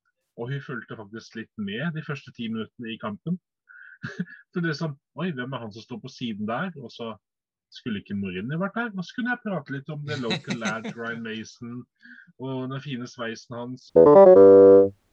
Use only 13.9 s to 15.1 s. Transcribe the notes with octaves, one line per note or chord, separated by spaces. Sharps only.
E2
D3
G3
F#3
G2